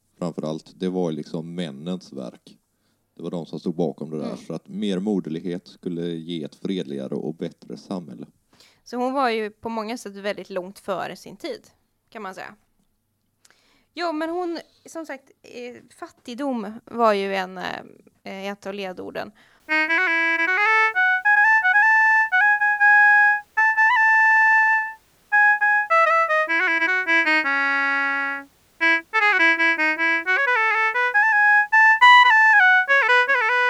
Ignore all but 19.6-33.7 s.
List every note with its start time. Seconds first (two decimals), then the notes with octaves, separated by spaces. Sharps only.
19.70 D#4
19.89 E4
19.98 F#4
20.07 E4
20.38 E4
20.47 F#4
20.57 G#4
20.66 A4
20.96 F#5
21.25 G#5
21.36 G#5
21.45 A5
21.64 F#5
21.73 G#5
21.83 A5
22.32 F#5
22.41 G#5
22.61 G#5
22.80 G#5
23.57 A5
23.77 A5
23.90 B5
23.96 A5
25.32 G#5
25.61 G#5
25.90 E5
26.06 D#5
26.10 E5
26.29 D#5
26.49 E4
26.60 F#4
26.67 E4
26.80 E4
26.87 F#4
27.07 E4
27.26 D#4
27.45 C#4
28.81 E4
29.14 A4
29.21 G#4
29.32 F#4
29.39 E4
29.59 E4
29.78 D#4
29.98 E4
30.27 F#4
30.37 C#5
30.47 B4
30.56 A4
30.71 G#4
30.75 A4
30.94 B4
31.14 G#5
31.23 A5
31.32 G#5
31.73 A5
32.02 B5
32.24 B5
32.30 A5
32.53 G#5
32.60 F#5
32.89 C#5
33.03 A4
33.08 B4
33.28 C#5
33.35 B4
33.41 A4
33.49 B4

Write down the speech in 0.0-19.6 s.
framför allt, det var liksom männens verk. Det var de som stod bakom det där, Mm. så att mer moderlighet skulle ge ett fredligare och bättre samhälle. Så hon var ju på många sätt väldigt långt före sin tid, kan man säga. Jo, men hon, som sagt, eh, fattigdom var ju en, eh, ett av ledorden.